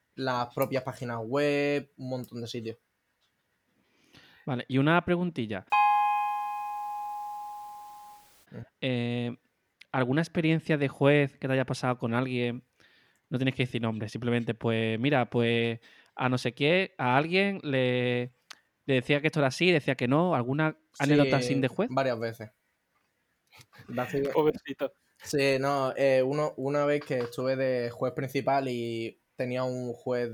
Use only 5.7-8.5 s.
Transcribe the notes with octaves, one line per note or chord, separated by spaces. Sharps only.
G#5 C6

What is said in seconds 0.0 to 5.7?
las propias páginas web, un montón de sitios. Vale, y una preguntilla.